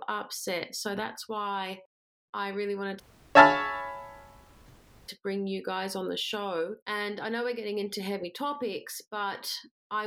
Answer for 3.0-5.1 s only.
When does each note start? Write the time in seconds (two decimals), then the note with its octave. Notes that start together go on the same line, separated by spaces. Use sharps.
3.35 C#5 E5 G#5 A5 B5 F6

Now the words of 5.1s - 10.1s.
to bring you guys on the show. And I know we're getting into heavy topics, but I